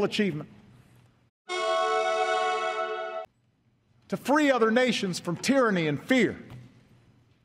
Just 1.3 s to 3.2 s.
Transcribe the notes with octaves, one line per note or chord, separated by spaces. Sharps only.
F#4 A4 E5 F#5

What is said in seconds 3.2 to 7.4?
to free other nations from tyranny and fear,